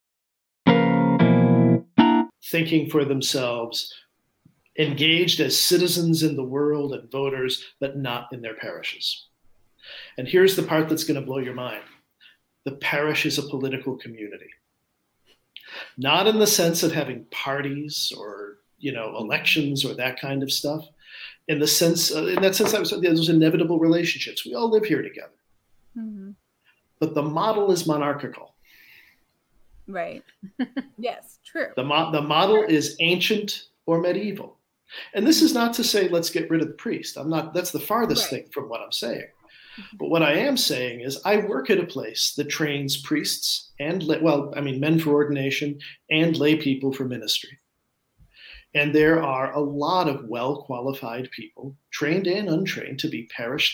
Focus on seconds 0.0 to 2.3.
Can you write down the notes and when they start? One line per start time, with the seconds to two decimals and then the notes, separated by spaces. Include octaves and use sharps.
0.67 C#3 F3 A#3 A#4 B4 F5
1.19 B2 E3 F3 A#3 E4
1.98 A#3 D4 E4 F#5 A#5